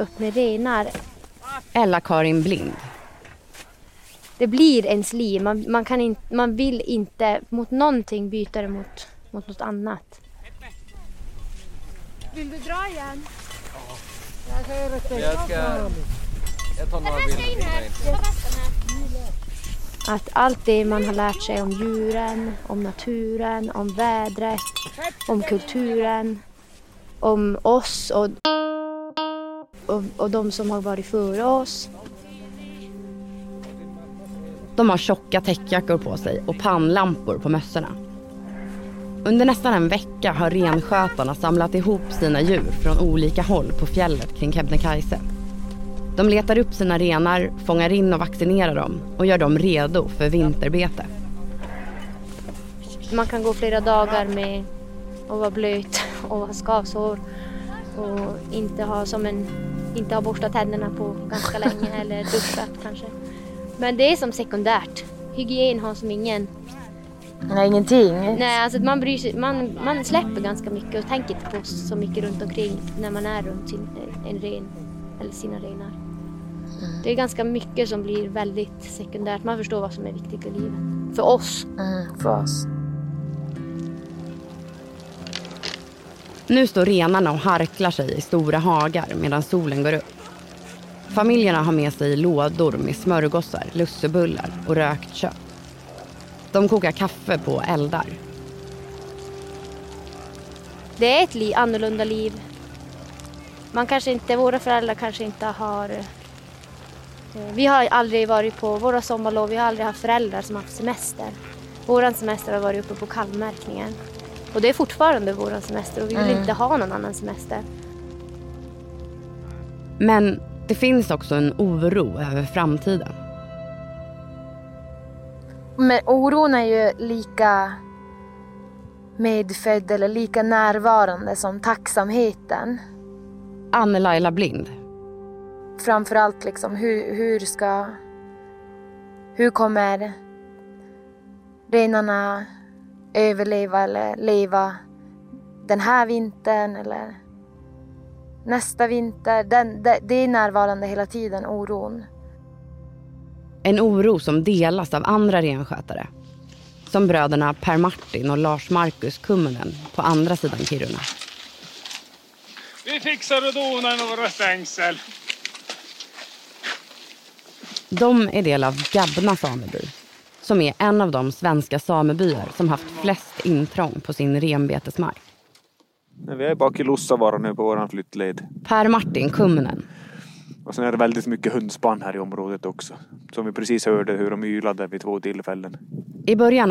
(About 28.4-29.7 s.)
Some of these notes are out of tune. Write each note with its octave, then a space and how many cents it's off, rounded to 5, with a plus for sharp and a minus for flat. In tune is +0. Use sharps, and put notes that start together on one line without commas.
D#4 -5
D#4 +10